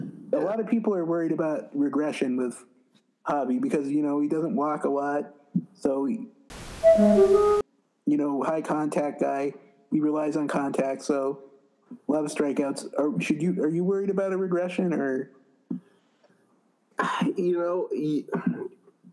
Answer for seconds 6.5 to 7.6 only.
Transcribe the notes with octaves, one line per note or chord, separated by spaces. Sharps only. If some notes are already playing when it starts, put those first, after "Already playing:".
E5
G#3
G4
G#4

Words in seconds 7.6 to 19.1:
you know high contact guy. He relies on contact, so a lot of strikeouts. Are should you are you worried about a regression or? You know, it